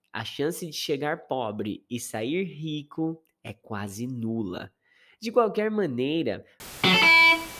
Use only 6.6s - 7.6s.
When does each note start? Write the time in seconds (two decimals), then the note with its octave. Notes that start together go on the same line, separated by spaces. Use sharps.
6.85 F#3
6.94 A4
7.03 E4